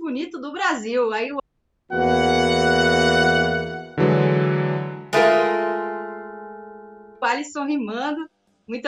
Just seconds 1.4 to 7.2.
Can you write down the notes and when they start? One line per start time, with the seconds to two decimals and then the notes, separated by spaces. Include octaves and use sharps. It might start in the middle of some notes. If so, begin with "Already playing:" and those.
1.92 E2 E3 A#3 F#4 F#5
3.98 D3 E3 F#3 G#3
5.13 G#3 A3 F4 A#4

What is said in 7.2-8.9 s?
Alisson rimando. Muito